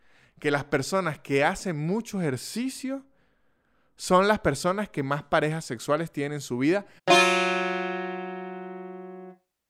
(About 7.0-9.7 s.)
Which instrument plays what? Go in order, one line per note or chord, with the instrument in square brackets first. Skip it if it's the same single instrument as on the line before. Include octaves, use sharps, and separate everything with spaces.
[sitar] F#3 F4